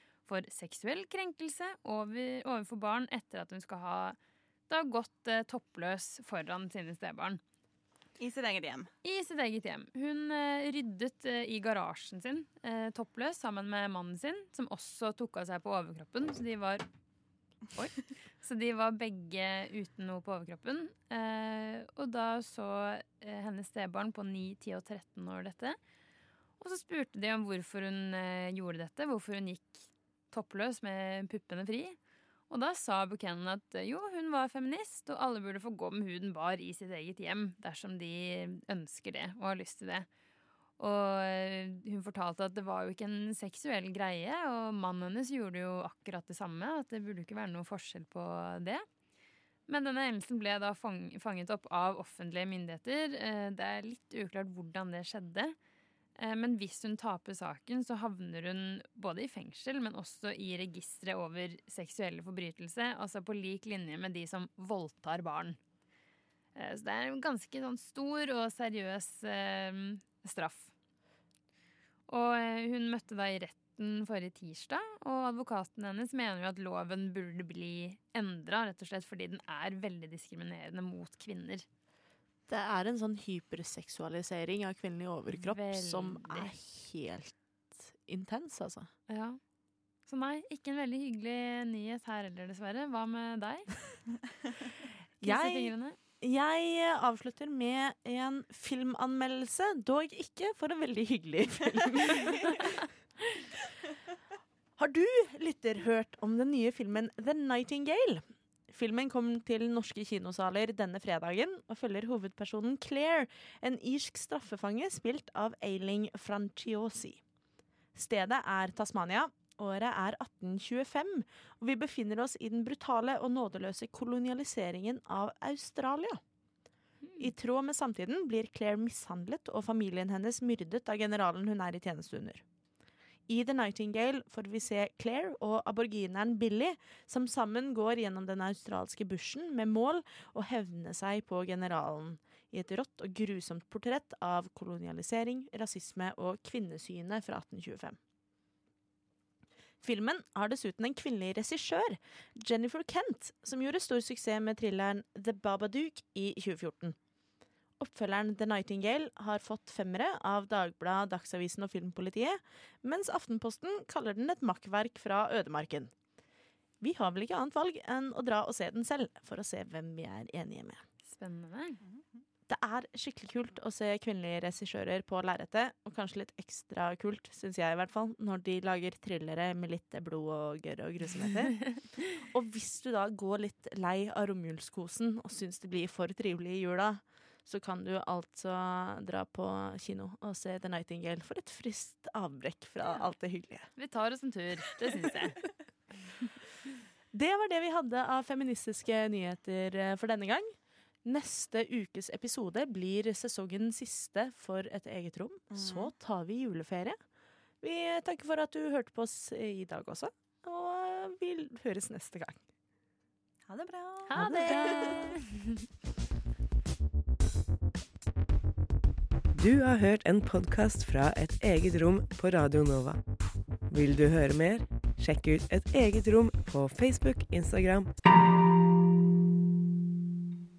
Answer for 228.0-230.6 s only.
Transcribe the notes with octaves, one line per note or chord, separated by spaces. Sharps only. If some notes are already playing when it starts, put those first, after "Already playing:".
F3 G4 A#5 B5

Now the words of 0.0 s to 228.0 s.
for seksuell krenkelse over, overfor barn etter at hun skal ha da gått eh, toppløs foran sine stebarn. I sitt eget hjem. I sitt eget hjem. Hun eh, ryddet eh, i garasjen sin eh, toppløs sammen med mannen sin, som også tok av seg på overkroppen. Så de var Oi. Så de var begge uten noe på overkroppen. Eh, og da så eh, hennes stebarn på 9, 10 og 13 år dette. Og så spurte de om hvorfor hun eh, gjorde dette, hvorfor hun gikk toppløs med puppene fri. Og da sa Buchanan at eh, jo, hun var feminist, og alle burde få gå med huden bar i sitt eget hjem dersom de ønsker det og har lyst til det. Og hun fortalte at det var jo ikke en seksuell greie, og mannen hennes gjorde jo akkurat det samme. At det burde ikke være noe forskjell på det. Men denne hendelsen ble da fanget opp av offentlige myndigheter. Eh, Det er litt uklart hvordan det skjedde. Eh, Men hvis hun taper saken, så havner hun både i fengsel, men også i registeret over seksuelle forbrytelser. Altså på lik linje med de som voldtar barn. Eh, Så det er en ganske sånn stor og seriøs straff. Og eh, hun møtte da i retten forrige tirsdag, og advokaten hennes mener jo at loven burde bli endra, rett og slett fordi den er veldig diskriminerende mot kvinner. Det er en sånn hyperseksualisering av kvinnelig overkropp som er helt intens, altså. Ja. Så nei, ikke en veldig hyggelig nyhet her heller, dessverre. Hva med deg? Jeg. Jeg avslutter med en filmanmeldelse, dog ikke for en veldig hyggelig film. Har du, lytter, hørt om den nye filmen The Nightingale? Filmen kom til norske kinosaler denne fredagen og følger hovedpersonen Claire, en irsk straffefange spilt av Eiling Franciosi. Stedet er Tasmania. Året er 1825, og vi befinner oss i den brutale og nådeløse kolonialiseringen av Australia. I tråd med samtiden blir Claire mishandlet og familien hennes myrdet av generalen hun er i tjeneste under. I The Nightingale får vi se Claire og aborgineren Billy, som sammen går gjennom den australske bushen med mål å hevne seg på generalen, i et rått og grusomt portrett av kolonialisering, rasisme og kvinnesynet fra 1825. Filmen har dessuten en kvinnelig regissør, Jennifer Kent, som gjorde stor suksess med thrilleren The Babadook i 2014. Oppfølgeren The Nightingale har fått femmere av Dagbladet, Dagsavisen og Filmpolitiet, mens Aftenposten kaller den et makkverk fra ødemarken. Vi har vel ikke annet valg enn å dra og se den selv, for å se hvem vi er enige med. Spennende. Det er skikkelig kult å se kvinnelige regissører på lerretet, og kanskje litt ekstra kult, syns jeg i hvert fall, når de lager thrillere med litt blod og gørr og grusomheter. og hvis du da går litt lei av romjulskosen og syns det blir for trivelig i jula, så kan du altså dra på kino og se The Nightingale for et friskt avbrekk fra alt det hyggelige. Vi tar oss en tur. Det syns jeg. Det var det vi hadde av feministiske nyheter eh, for denne gang. Neste ukes episode blir sesongen siste for Et eget rom. Så tar vi juleferie. Vi takker for at du hørte på oss i dag også, og vi høres neste gang. Ha det bra. Ha det! Du har hørt en podkast fra Et eget rom på Radio Nova. Vil du høre mer? Sjekk ut Et eget rom på Facebook, Instagram